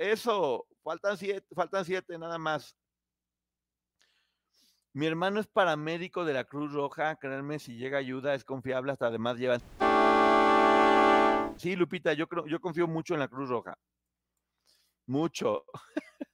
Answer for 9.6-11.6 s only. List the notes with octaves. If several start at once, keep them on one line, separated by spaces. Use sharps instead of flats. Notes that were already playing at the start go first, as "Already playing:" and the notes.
A3 C#4 D4 E4 G4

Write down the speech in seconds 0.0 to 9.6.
Eso, faltan siete, faltan siete nada más. Mi hermano es paramédico de la Cruz Roja. Créanme, si llega ayuda es confiable, hasta además llevan.